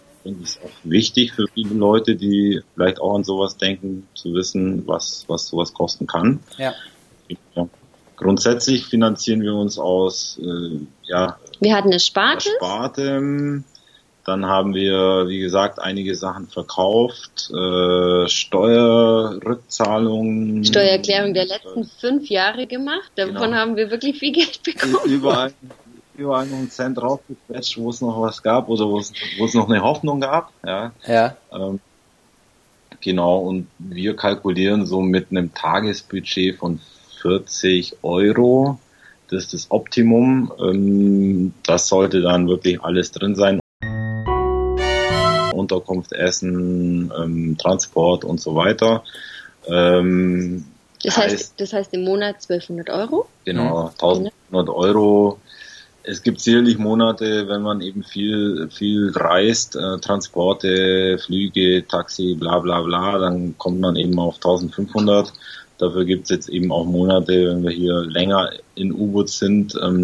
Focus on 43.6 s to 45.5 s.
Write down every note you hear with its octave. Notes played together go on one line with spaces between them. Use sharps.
A2 A#6
C2 F#4 B5
D5 F#5 A#5
G#2 E3 E5 C6